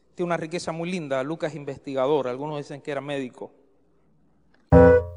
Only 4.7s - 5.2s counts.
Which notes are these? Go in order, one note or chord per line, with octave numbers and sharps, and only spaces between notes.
F2 B4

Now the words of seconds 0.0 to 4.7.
tiene una riqueza muy linda. Lucas investigador, algunos dicen que era médico.